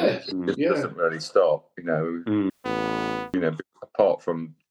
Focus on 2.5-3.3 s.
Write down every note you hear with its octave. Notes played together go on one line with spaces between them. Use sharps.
A1 B3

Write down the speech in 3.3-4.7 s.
you know, apart from